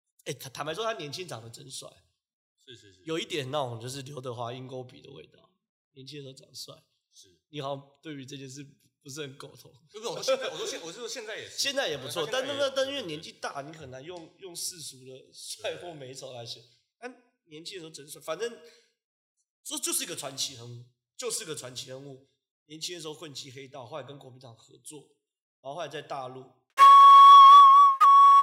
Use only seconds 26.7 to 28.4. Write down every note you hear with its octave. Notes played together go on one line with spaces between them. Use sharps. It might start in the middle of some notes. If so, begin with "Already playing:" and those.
C#6
D#6
C#6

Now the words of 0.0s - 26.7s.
哎，坦白说，他年轻长得真帅，是是是，有一点那种就是刘德华鹰钩鼻的味道，年轻的时候长得帅。是，你好像对于这件事不是很苟同。不是，我说现在，我说现，我是说现在也是，现在也不错，但那那但因为年纪大，你很难用用世俗的帅或美丑来写。但年轻的时候真帅，反正这就是一个传奇人物，就是个传奇人物。年轻的时候混迹黑道，后来跟国民党合作，然后后来在大陆